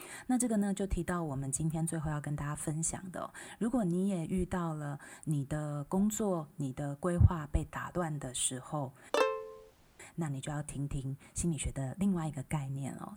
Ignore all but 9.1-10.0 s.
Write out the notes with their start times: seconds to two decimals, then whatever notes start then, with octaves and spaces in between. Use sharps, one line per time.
9.14 D5
9.17 A4
9.20 C5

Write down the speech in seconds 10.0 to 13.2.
那你就要听听心理学的另外一个概念哦。